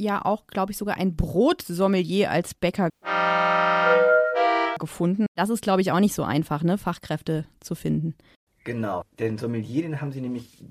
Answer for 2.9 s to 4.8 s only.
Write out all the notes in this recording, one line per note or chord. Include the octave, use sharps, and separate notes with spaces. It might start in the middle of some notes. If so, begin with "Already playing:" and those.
F3 G3 D#4
E6
B4 D#5 F6
E4 G4 A#4 F5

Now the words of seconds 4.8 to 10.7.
gefunden. Das ist, glaube ich, auch nicht so einfach, ne, Fachkräfte zu finden. Genau, den Sommelier, den haben sie nämlich